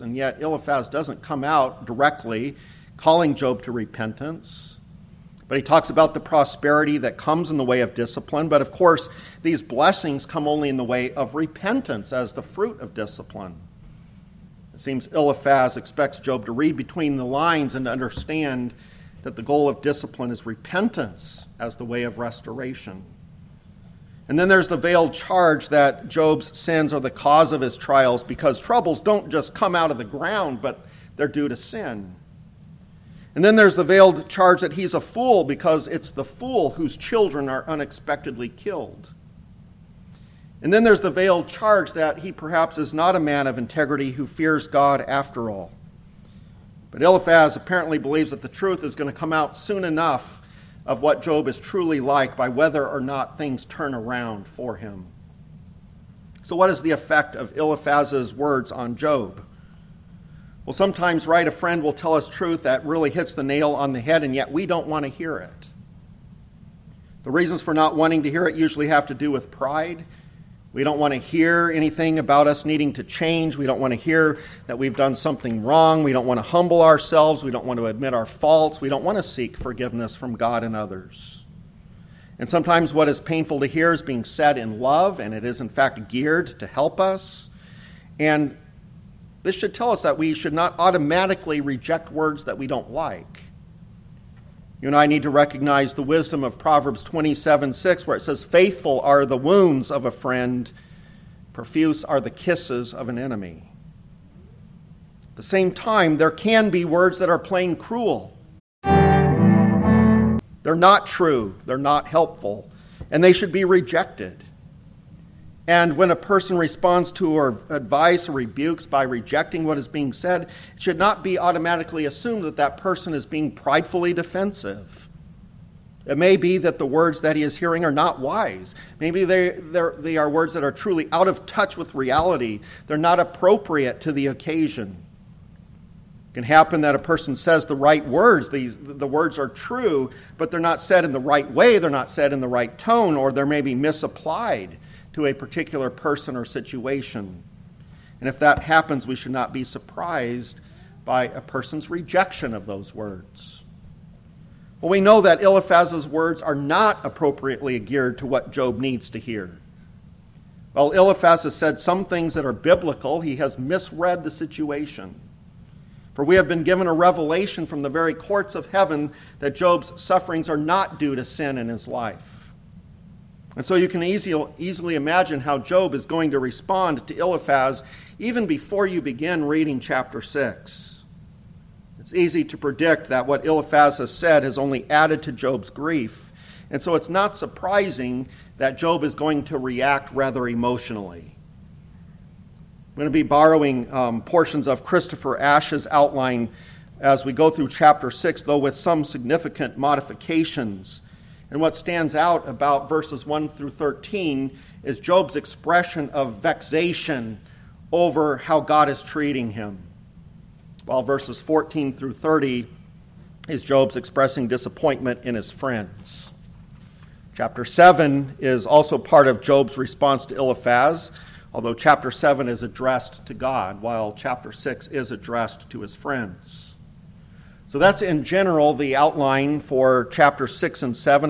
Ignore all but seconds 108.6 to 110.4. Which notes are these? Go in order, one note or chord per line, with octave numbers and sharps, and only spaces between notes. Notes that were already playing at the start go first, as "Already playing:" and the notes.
E2 D3 F#3 G4
A2 E3 G3
E2 B2 F#3 A3